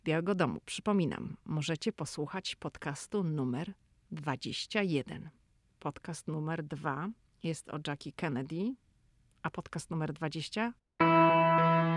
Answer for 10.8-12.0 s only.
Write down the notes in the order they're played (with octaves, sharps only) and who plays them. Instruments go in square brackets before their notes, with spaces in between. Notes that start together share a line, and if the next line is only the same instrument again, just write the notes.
[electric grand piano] E3 [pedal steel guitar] E4
[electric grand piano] E3
E3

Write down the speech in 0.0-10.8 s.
Białego Domu, przypominam, możecie posłuchać podcastu numer 21. Podcast numer 2 jest o Jackie Kennedy, a podcast numer 20